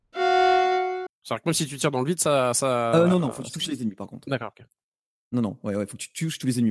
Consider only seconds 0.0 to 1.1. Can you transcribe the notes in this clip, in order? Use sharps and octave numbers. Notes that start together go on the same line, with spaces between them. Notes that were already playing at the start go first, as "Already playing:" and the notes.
F#4 F5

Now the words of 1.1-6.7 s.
C'est-à-dire que même si tu tires dans le vide, ça. ça... Euh, non, non, faut que tu touches les ennemis par contre. D'accord, ok. Non, non, ouais, ouais, faut que tu touches tous les ennemis.